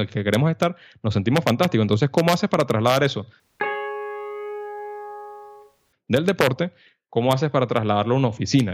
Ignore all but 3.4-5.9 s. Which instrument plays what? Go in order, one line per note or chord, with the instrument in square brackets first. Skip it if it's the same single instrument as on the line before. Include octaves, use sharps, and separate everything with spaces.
[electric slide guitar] G#4 C#5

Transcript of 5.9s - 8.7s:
del deporte ¿cómo haces para trasladarlo a una oficina?